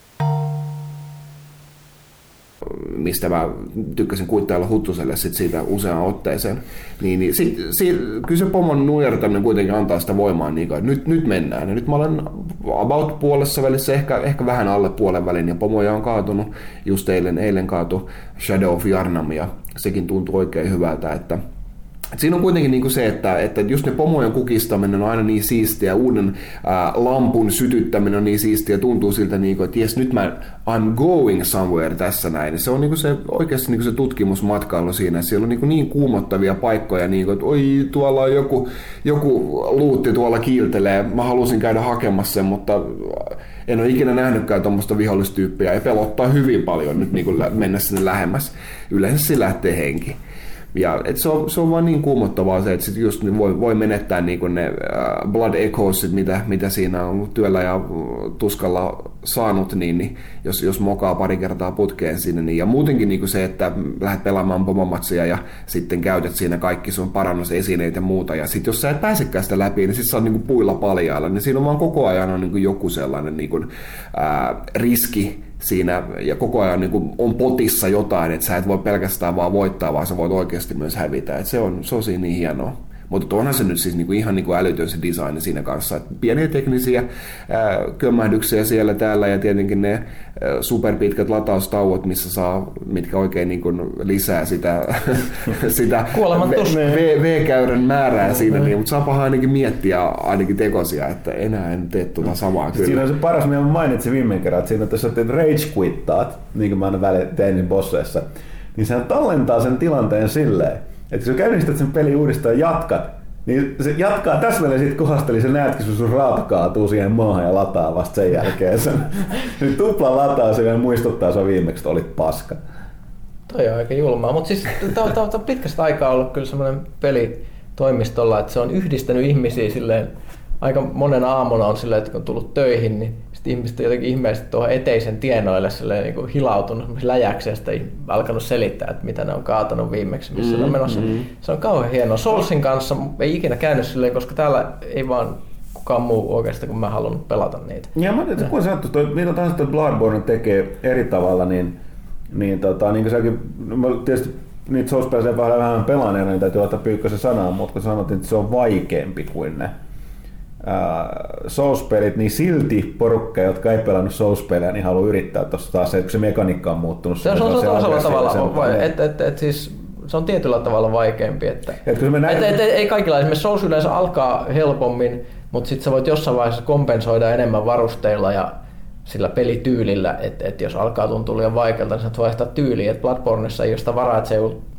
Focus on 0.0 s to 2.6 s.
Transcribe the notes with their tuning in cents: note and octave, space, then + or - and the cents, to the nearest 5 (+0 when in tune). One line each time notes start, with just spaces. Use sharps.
D3 +0 F5 -45 A#5 +0